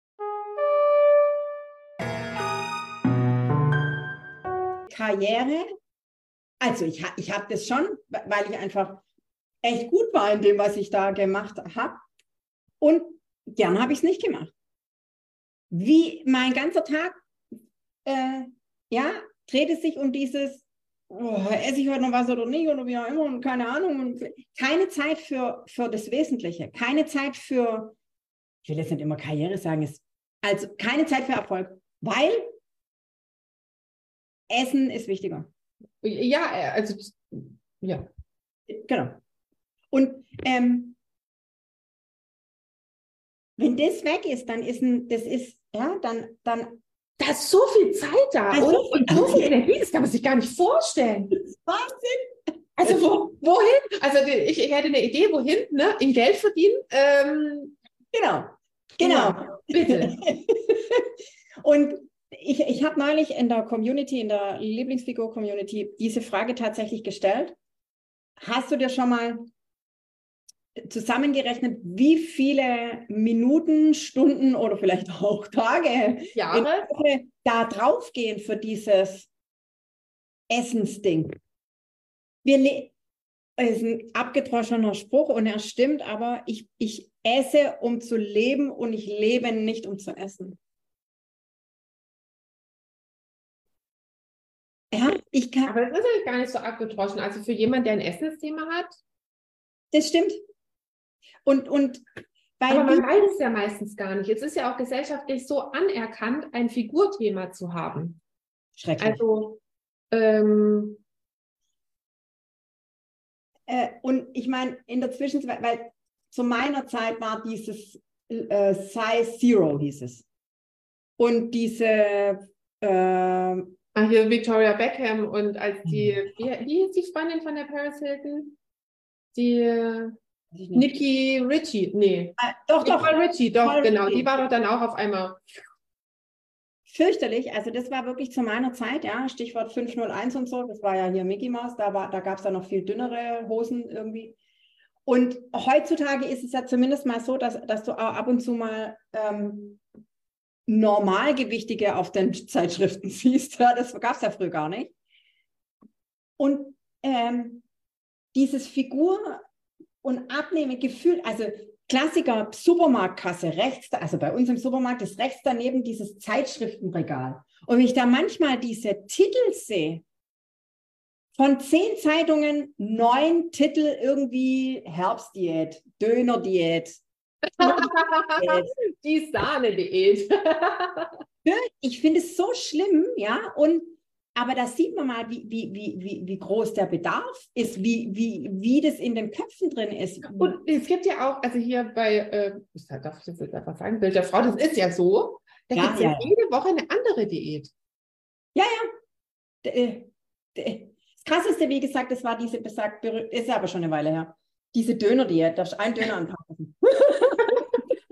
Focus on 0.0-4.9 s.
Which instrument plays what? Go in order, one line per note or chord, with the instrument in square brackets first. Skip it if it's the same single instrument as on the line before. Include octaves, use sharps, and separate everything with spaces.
[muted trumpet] G#4
D5
[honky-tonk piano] E2 A#2 [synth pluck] E5
[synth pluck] G4 G#5 [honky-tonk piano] A#5 F#6 [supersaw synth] D#6
[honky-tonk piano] B2
D3
G6
F#4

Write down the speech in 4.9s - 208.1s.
Karriere, also ich, ich habe das schon, weil ich einfach echt gut war in dem, was ich da gemacht habe. Und gern habe ich es nicht gemacht. Wie mein ganzer Tag, äh, ja, dreht es sich um dieses, oh, esse ich heute noch was oder nicht oder wie auch immer und keine Ahnung. Und keine Zeit für, für das Wesentliche, keine Zeit für, ich will jetzt nicht immer Karriere sagen, ist, also keine Zeit für Erfolg, weil Essen ist wichtiger. Ja, also, ja. Genau. Und ähm, wenn das weg ist, dann ist ein, das ist, ja, dann, dann. Da ist so viel Zeit da Da und, so viel- und so viel Energie, das kann man sich gar nicht vorstellen. Wahnsinn! Also wo, wohin? Also ich, ich hätte eine Idee, wohin, ne? In Geld verdienen. Ähm, Genau. Genau. ja, bitte. Und ich, ich habe neulich in der Community, in der Lieblingsfigur-Community, diese Frage tatsächlich gestellt. Hast du dir schon mal zusammengerechnet, wie viele Minuten, Stunden oder vielleicht auch Tage Jahre. Da draufgehen für dieses Essensding? Wir ist ein abgedroschener Spruch und er stimmt, aber ich, ich esse, um zu leben und ich lebe nicht, um zu essen. Ja, ich kann, Aber das ist eigentlich gar nicht so abgedroschen. Also für jemanden, der ein Essensthema hat. das stimmt. Und, und weil Aber man weiß es ja meistens gar nicht. Es ist ja auch gesellschaftlich so anerkannt, ein Figurthema zu haben. schrecklich. Also, ähm, Äh, und ich meine, in der Zwischenzeit, weil zu meiner Zeit war dieses äh, Size Zero, hieß es. Und diese, äh, ah, hier Victoria Beckham und als die, wie, wie hieß die Freundin von der Paris Hilton? Die Nikki Ritchie, nee. Ah, doch, doch, Nicole Ritchie, doch, Nicole genau. Ritchie. Die war doch dann auch auf einmal. fürchterlich. Also das war wirklich zu meiner Zeit, ja, Stichwort 501 und so. Das war ja hier Mickey Mouse, da war, da gab es ja noch viel dünnere Hosen irgendwie. Und heutzutage ist es ja zumindest mal so, dass, dass du auch ab und zu mal ähm, Normalgewichtige auf den Zeitschriften siehst. Ja, das gab es ja früher gar nicht. Und ähm, dieses Figur- und Abnehmegefühl, also Klassiker Supermarktkasse rechts, also bei uns im Supermarkt ist rechts daneben dieses Zeitschriftenregal. Und wenn ich da manchmal diese Titel sehe, von zehn Zeitungen neun Titel irgendwie Herbstdiät, Dönerdiät. die Sahne-Diät. Ich finde es so schlimm, ja, und aber da sieht man mal, wie, wie, wie, wie, groß der Bedarf ist, wie, wie, wie das in den Köpfen drin ist. Und es gibt ja auch, also hier bei, äh, ich darf das jetzt einfach sagen, Bild der Frau, das ist ja so. Da Ja, gibt es ja, ja. jede Woche eine andere Diät. D- äh, d- Das Krasseste, wie gesagt, das war diese besagt, ist aber schon eine Weile her, diese Döner-Diät, da ist ein Döner anpassen.